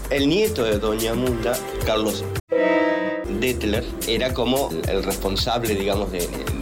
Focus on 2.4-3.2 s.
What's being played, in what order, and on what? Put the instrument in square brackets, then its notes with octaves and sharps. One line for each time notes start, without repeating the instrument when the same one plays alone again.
[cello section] F#3 D#4 E4 [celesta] B4 C5